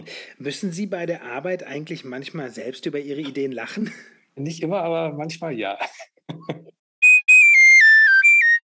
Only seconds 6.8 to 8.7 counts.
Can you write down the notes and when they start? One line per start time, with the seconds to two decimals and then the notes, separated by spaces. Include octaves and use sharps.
7.02 D#7
7.28 D#7
7.42 D7
7.54 C7
7.81 A6
8.07 G6
8.23 D7
8.41 A#6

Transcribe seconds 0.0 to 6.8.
Mhm. Müssen Sie bei der Arbeit eigentlich manchmal selbst über Ihre Ideen lachen? Nicht immer, aber manchmal ja.